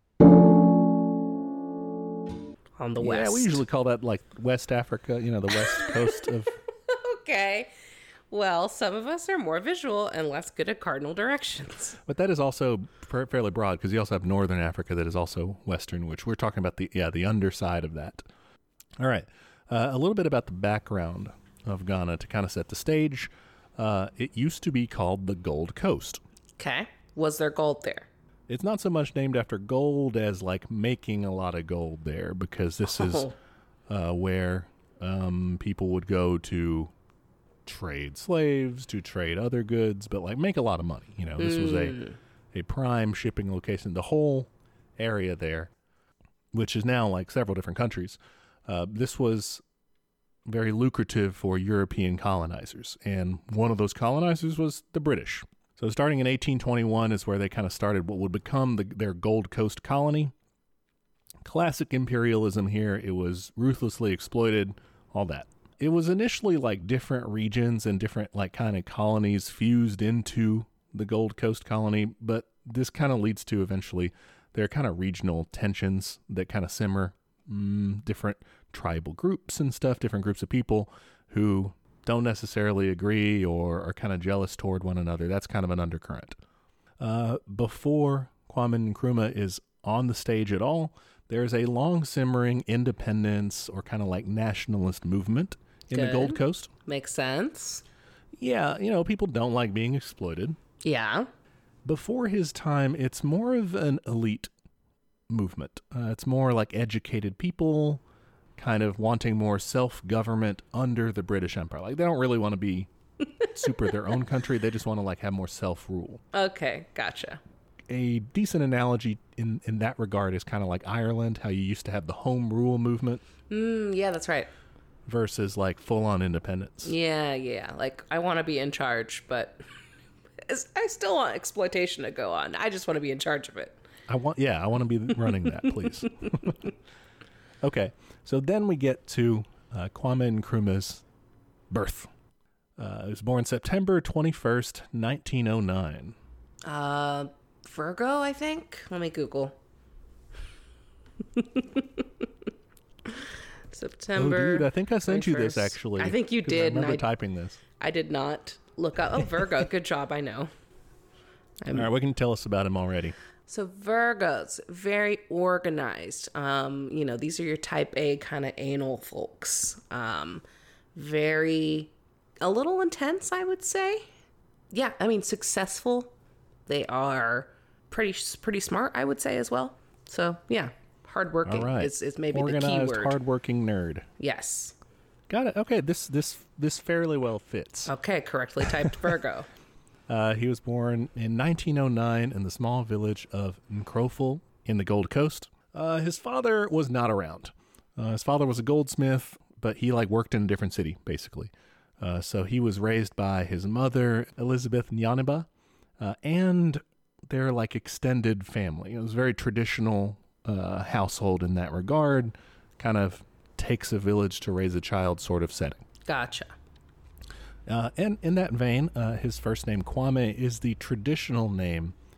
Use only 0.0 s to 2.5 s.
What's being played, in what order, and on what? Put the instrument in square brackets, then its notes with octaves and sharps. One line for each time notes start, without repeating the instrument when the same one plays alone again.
[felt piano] F3 A3 C#4 D4